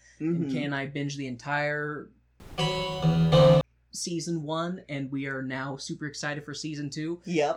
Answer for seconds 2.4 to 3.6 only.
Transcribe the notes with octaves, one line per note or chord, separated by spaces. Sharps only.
F#3 C#5 B5
E2
D3 E3 B3 C4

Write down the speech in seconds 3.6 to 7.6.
season one, and we are now super excited for season two Yep.